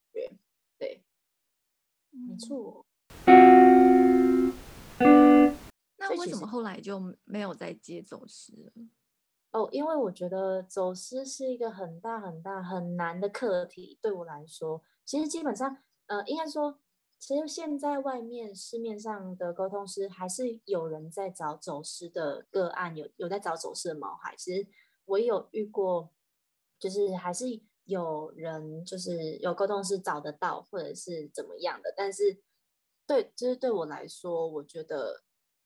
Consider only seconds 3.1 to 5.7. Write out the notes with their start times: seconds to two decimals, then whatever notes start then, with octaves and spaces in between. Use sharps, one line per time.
3.27 C4 F4 F#4
5.00 B3 D4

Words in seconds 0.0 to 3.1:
觉。对，没错。